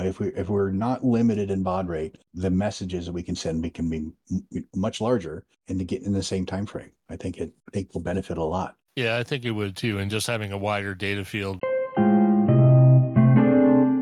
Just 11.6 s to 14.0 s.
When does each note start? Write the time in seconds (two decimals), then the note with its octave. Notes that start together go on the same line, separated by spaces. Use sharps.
11.63 C5
11.97 A2 G#3 F4 G5
12.48 C3 E4 D#5
13.16 C3 A3 C4
13.36 A3 C4 D4 G#4 A4 D5